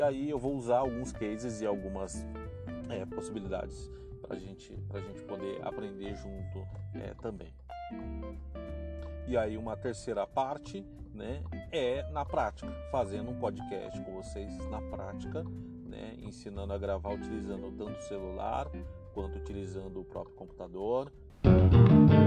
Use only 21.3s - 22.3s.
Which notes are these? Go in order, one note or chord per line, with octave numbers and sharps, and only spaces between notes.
E1 A#1 F#2 F#3
F#2
E2 A#2 G3
D#3 A3 D4
G2 C3 D#3 A3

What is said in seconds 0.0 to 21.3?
aí eu vou usar alguns cases e algumas é, possibilidades para gente, a gente poder aprender junto é, também. E aí uma terceira parte né, é na prática, fazendo um podcast com vocês na prática, né, ensinando a gravar utilizando tanto o celular quanto utilizando o próprio computador,